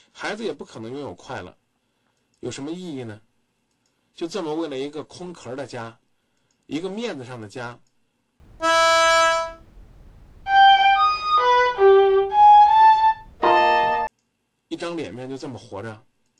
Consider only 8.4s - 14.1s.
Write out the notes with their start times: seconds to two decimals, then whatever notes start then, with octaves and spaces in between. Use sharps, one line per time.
8.63 E4
10.48 G5
10.97 D#6
11.40 B4
11.77 G4
12.32 G#5
12.69 A5
13.43 A#3 F4 A#4 D#5 A5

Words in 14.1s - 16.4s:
一张脸面就这么活着，